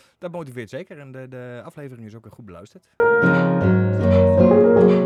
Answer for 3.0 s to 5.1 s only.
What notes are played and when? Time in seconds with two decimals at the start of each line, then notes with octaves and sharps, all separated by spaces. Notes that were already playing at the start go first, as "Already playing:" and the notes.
Already playing: A#4
3.22 C#3 F3 C4 D#4
3.61 G#2 F#3 C#4
3.99 F#2 D#3 A#3 D#4
4.37 A#2 F#3 A#3 F4 C5
4.51 G#4
4.64 A#4
4.76 C3 F#3 A#3 G#4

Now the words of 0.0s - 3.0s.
Dat motiveert zeker en de, de aflevering is ook goed beluisterd.